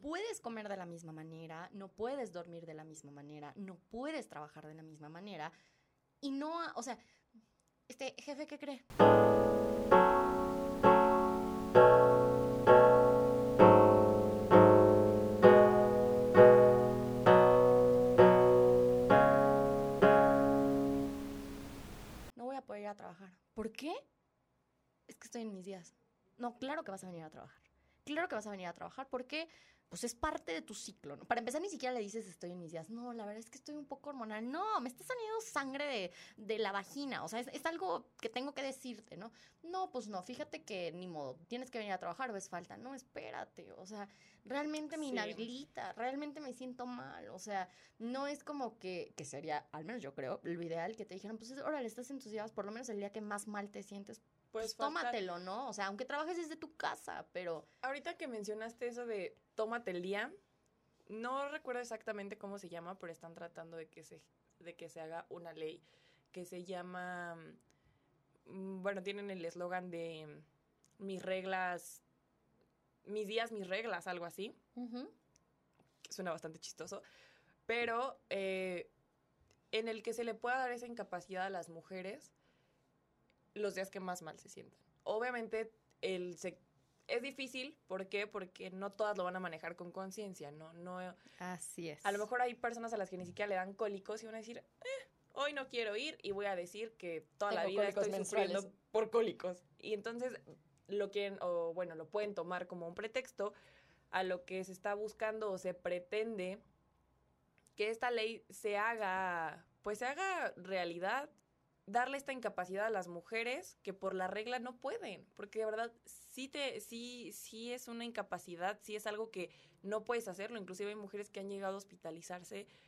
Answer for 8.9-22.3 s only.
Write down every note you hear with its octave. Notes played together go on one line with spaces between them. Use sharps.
A2 G#3 B3 D4
F#3 A3 C#4
F#3 A3 C#4
B2 A3 C#4
B2 A3 C#4
G#2 F#3 A3
G#2 F#3 A3
B2 G#3 B3 F#4
B2 G#3 B3 F#4
B2 F#3 B3
B2 F#3 B3
C#3 G#3 C#4
C#3 G#3 C#4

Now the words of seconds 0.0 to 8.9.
puedes comer de la misma manera, no puedes dormir de la misma manera, no puedes trabajar de la misma manera. Y no, o sea, este jefe, ¿qué cree?